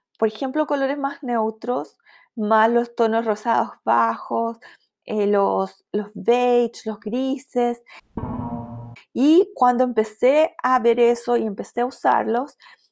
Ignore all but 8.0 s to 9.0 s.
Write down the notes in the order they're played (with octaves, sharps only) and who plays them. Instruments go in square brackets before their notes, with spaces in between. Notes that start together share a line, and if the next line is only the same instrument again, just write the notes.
[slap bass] A3
B2
E3
B3
A#2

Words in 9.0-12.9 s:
y cuando empecé a ver eso y empecé a usarlos,